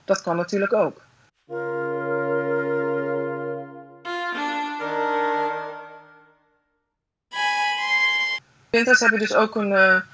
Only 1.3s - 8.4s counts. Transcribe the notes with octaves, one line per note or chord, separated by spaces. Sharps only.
C#3 F4 A#4
F4
D4
D#3 D4 A#4
G#5 B5
C6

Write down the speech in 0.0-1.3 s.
Dat kan natuurlijk ook.